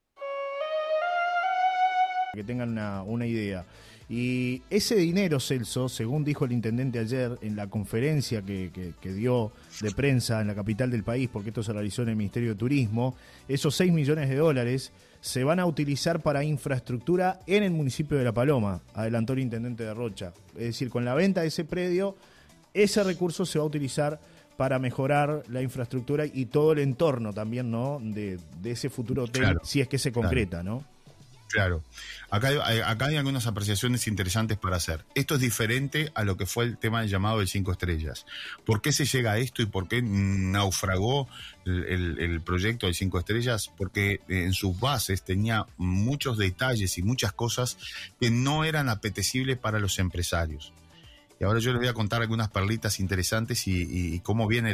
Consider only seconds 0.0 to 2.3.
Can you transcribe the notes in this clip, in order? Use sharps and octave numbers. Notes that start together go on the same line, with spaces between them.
C#5
D#5
F5
F#5